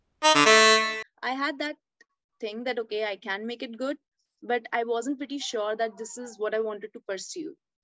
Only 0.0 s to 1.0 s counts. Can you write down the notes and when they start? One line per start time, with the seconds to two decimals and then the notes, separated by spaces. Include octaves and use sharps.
0.24 D#4
0.35 D3
0.46 A3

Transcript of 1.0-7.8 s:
I had that think that okay i can make it good but i wasn't pretty sure that this is what i wanted to pursue.